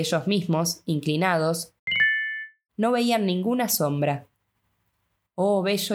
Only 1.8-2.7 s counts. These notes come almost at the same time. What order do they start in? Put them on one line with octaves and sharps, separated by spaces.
C7 F#7 C#7 A6